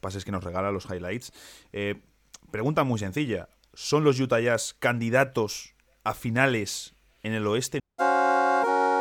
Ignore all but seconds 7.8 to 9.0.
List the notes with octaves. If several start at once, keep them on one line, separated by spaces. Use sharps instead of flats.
C#4 F#4 C5 F5
C#4 F#4 A#4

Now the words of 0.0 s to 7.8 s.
pases que nos regala, los highlights. Eh, pregunta muy sencilla, ¿son los Utah Jazz candidatos a finales en el oeste?